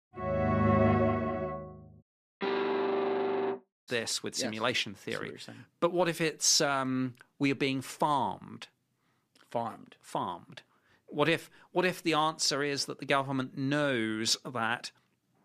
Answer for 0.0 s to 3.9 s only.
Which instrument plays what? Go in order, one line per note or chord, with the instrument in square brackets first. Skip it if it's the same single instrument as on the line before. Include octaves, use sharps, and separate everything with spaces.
[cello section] D#2 G#2 F#4 C#5 E5
[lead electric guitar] B2 G3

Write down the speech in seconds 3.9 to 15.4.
this with simulation what theory. you're. But what if it's um, we are being farmed? Farmed. Farmed. What if what if the answer is that the government knows that